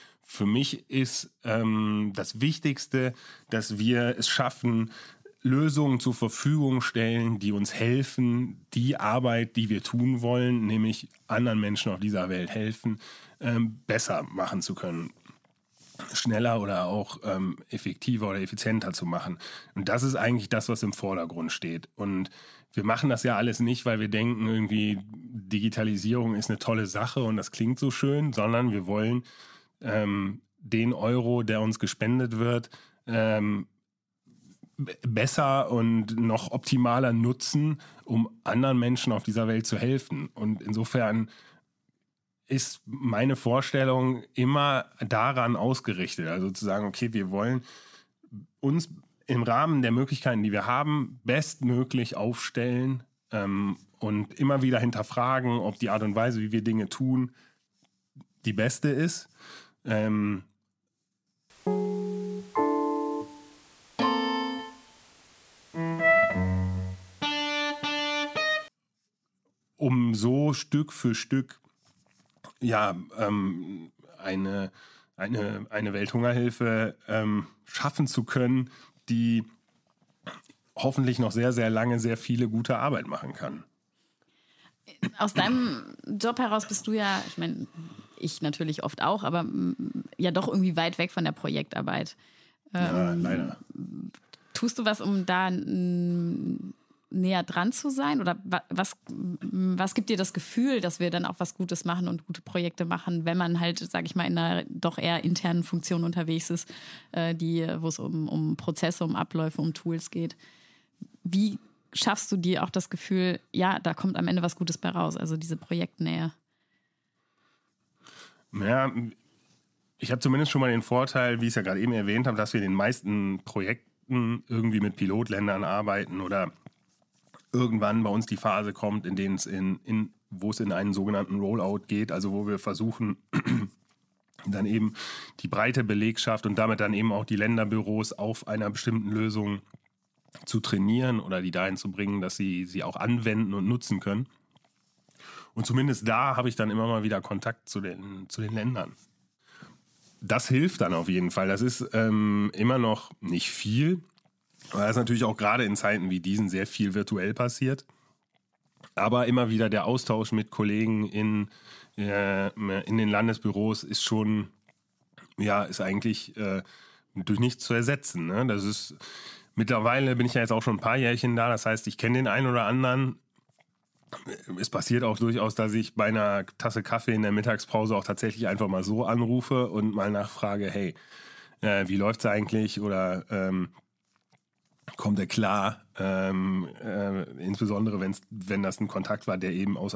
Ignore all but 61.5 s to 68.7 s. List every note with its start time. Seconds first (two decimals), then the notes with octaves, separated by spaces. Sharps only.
61.67 F#3 G#4
62.55 D4 E4 A4 A5 C6
63.99 A#3 C4 A4 A5 A#5 C6
65.74 E3
66.02 E5
66.34 F#2
67.22 D4
67.84 D4
68.37 D#5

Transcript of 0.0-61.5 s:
Für mich ist ähm, das Wichtigste, dass wir es schaffen, Lösungen zur Verfügung stellen, die uns helfen, die Arbeit, die wir tun wollen, nämlich anderen Menschen auf dieser Welt helfen, ähm, besser machen zu können schneller oder auch ähm, effektiver oder effizienter zu machen. Und das ist eigentlich das, was im Vordergrund steht. Und wir machen das ja alles nicht, weil wir denken, irgendwie Digitalisierung ist eine tolle Sache und das klingt so schön, sondern wir wollen ähm, den Euro, der uns gespendet wird, ähm, besser und noch optimaler nutzen, um anderen Menschen auf dieser Welt zu helfen. Und insofern ist meine Vorstellung immer daran ausgerichtet. Also zu sagen, okay, wir wollen uns im Rahmen der Möglichkeiten, die wir haben, bestmöglich aufstellen ähm, und immer wieder hinterfragen, ob die Art und Weise, wie wir Dinge tun, die beste ist, ähm,